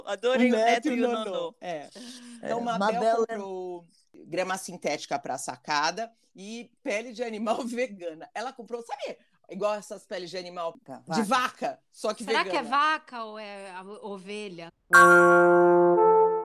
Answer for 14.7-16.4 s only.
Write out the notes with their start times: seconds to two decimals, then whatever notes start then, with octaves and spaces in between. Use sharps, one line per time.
14.93 F3 C#6 F6 G6
15.96 A4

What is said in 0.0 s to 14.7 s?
Adorei o neto, e o nonô. É. Então, Mabel, Mabel comprou grama sintética para sacada e pele de animal vegana. Ela comprou, sabe, igual essas peles de animal Tá, de vaca, só que Será vegana. que é vaca ou é ovelha?